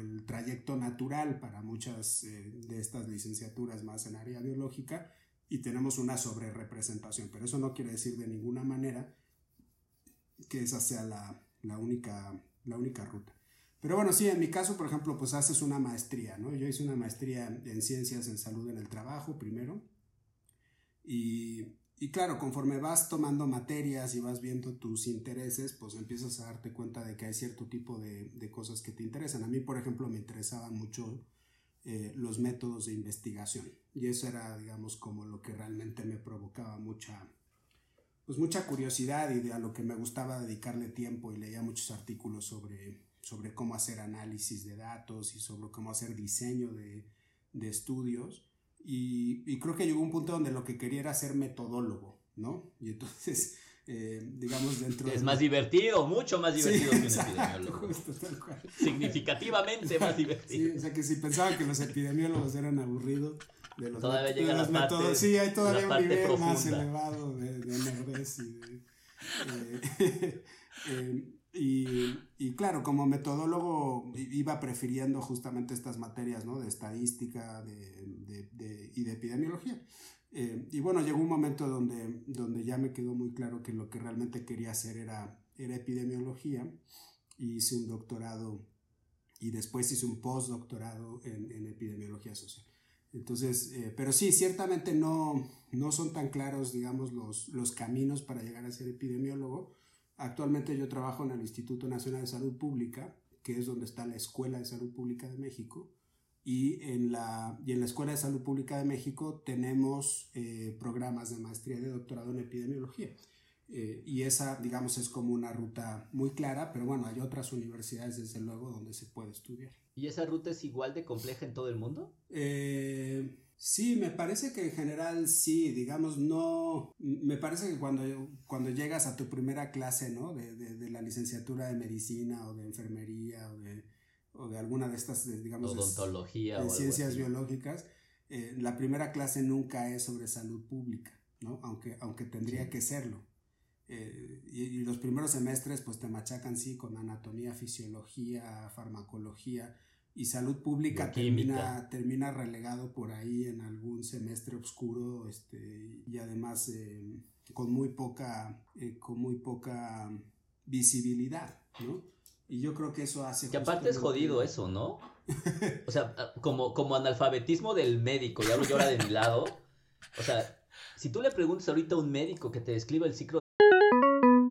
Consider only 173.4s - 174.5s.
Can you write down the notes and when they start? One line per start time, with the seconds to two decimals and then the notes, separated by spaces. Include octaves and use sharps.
173.60 G#4
173.72 F#4
173.81 G#4
173.92 B3
174.02 C#4
174.23 B3